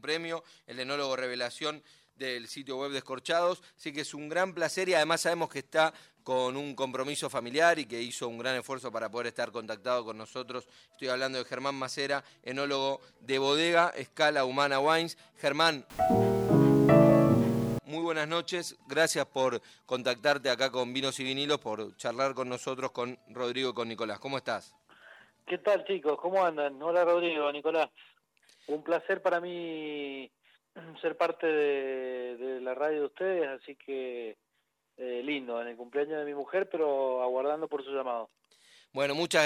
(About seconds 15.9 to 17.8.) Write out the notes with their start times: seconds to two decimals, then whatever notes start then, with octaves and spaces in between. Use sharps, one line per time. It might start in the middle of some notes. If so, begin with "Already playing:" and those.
15.99 E5 F#5
16.09 A#2 G3 A#3
16.48 C#3 E3 G#3
16.89 C#3 E3 A3 D5 E5
17.08 C#5 D#5
17.28 A#2 G3 A#3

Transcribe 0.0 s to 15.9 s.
premio, el enólogo revelación del sitio web de Escorchados. Así que es un gran placer y además sabemos que está con un compromiso familiar y que hizo un gran esfuerzo para poder estar contactado con nosotros. Estoy hablando de Germán Macera, enólogo de bodega Escala Humana Wines. Germán,